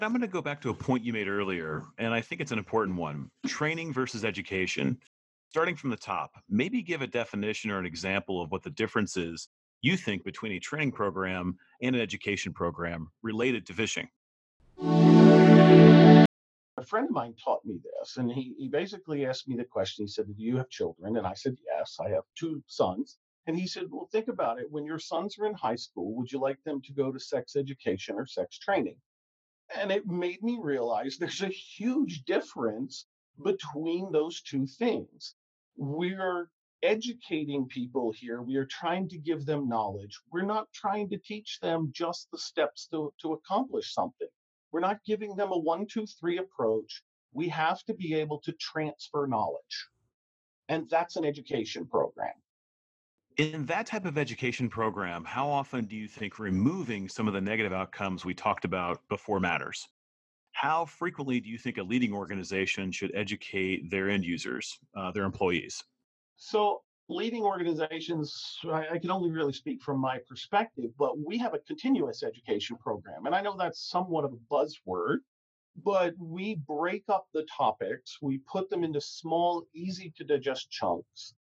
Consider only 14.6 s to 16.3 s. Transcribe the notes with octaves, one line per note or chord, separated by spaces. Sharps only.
E3 A3 D4 F#4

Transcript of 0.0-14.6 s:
I'm going to go back to a point you made earlier, and I think it's an important one training versus education starting from the top, maybe give a definition or an example of what the difference is you think between a training program and an education program related to phishing.